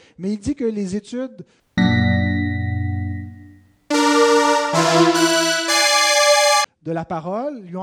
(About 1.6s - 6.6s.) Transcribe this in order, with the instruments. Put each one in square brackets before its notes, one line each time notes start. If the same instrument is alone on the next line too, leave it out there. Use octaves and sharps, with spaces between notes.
[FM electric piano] F#2 A#2 D4 F#5 A#6 B6
[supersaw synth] D4 A#4
E3 E4 F4
E4 F#6
D5 G#5 C7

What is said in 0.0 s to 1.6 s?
Mais il dit que les études